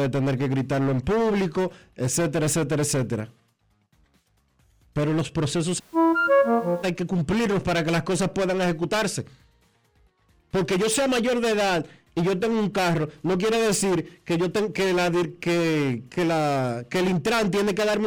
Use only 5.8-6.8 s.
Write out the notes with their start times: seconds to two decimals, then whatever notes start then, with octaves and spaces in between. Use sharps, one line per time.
5.95 E4
6.15 F6
6.29 C#5
6.46 A#3
6.63 F3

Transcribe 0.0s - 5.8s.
de tener que gritarlo en público, etcétera, etcétera, etcétera. Pero los procesos